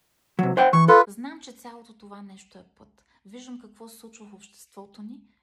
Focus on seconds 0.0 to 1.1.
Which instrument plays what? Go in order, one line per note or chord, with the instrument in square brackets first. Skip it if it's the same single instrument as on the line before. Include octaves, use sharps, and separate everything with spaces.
[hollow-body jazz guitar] C3 F#3
C5 F#5 G5
[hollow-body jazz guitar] E3 [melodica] C#6
[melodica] F4 B4 [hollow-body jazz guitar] A4